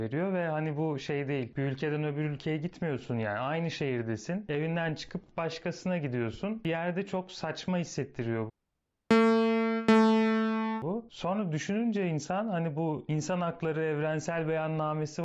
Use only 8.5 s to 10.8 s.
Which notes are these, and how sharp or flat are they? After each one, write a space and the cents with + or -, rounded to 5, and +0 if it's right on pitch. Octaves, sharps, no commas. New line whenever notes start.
A3 +40
A3 +5